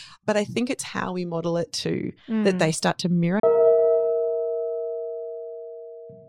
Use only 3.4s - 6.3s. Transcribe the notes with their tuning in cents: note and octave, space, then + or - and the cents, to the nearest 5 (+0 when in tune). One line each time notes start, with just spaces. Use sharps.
A#4 +0 E5 -25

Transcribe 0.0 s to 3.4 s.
But I think it's how we model it too that Mm. they start to mirror.